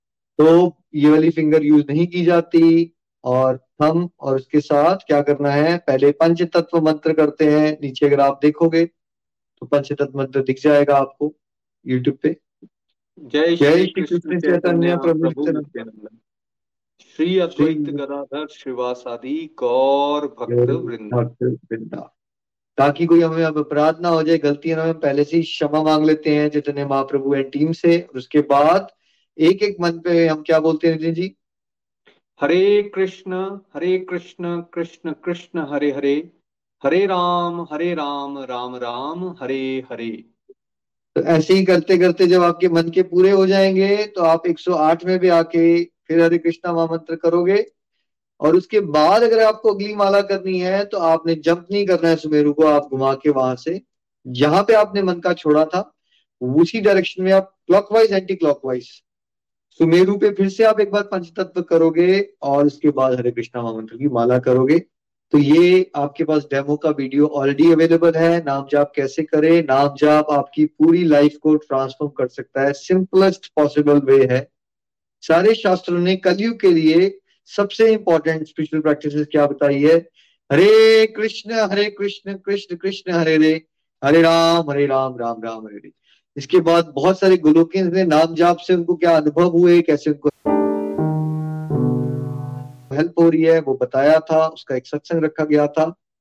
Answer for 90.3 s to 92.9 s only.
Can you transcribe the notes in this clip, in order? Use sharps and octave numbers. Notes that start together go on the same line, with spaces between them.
A3 D4 D#4 G4
D#3
B2 D3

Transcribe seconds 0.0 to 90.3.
तो ये वाली फिंगर यूज़ नहीं की जाती और थम और उसके साथ क्या करना है? पहले पंच तत्व मंत्र करते हैं। नीचे अगर आप देखोगे तो पंच तत्व मंत्र दिख जाएगा आपको यूट्यूब पे। जय श्री कृष्ण चैतन्य प्रभु श्री अद्वैत गदाधर शिवासादि गौर भक्त वृंदा। ताकि कोई हमें अब अपराध ना हो जाए गलतियाँ हमें पहले से ही क्षमा मांग लेते हैं जितने महाप्रभु एंड टीम से और उसके बाद एक एक मन पे हम क्या बोलते हैं जी? हरे कृष्ण हरे कृष्ण कृष्ण कृष्ण हरे हरे। हरे राम हरे राम राम राम हरे हरे। तो ऐसे ही करते करते जब आपके मन के पूरे हो जाएँगे तो आप 108 में भी आके फिर हरे कृष्णा महामंत्र करोगे। और उसके बाद अगर आपको अगली माला करनी है तो आपने जंप नहीं करना है सुमेरु को, आप घुमा के वहाँ से। जहाँ पे आपने मन का छोड़ा था, उसी डायरेक्शन में आप क्लॉकवाइज एंटी क्लॉकवाइज सुमेरु पे फिर से आप एक बार पंचतत्व करोगे, और उसके बाद हरे कृष्णा महामंत्र की माला करोगे। तो ये आपके पास डेमो का वीडियो ऑलरेडी अवेलेबल है। नाम जाप कैसे करें? नाम जाप आपकी पूरी लाइफ को ट्रांसफॉर्म कर सकता है। सिंपलेस्ट पॉसिबल वे है। सारे शास्त्रों ने कलयुग के लिए सबसे इंपॉर्टेंट स्पिरिचुअल प्रैक्टिस क्या बताई है? हरे कृष्ण हरे कृष्ण कृष्ण कृष्ण, हरे हरे हरे राम हरे राम राम राम, हरे हरे इसके बाद बहुत सारे गुलोकिन ने नाम जाप से उनको क्या अनुभव हुए, कैसे उनको